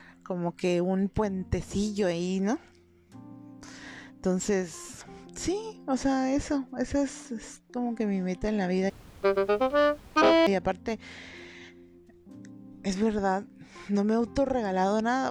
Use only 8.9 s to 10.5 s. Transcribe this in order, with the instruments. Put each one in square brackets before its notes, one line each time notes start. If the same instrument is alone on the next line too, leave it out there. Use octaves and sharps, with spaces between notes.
[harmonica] G3
G3
G#3
C4
D4
D#4
G#3 C4 E4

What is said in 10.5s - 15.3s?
y aparte, es verdad, no me he autorregalado nada.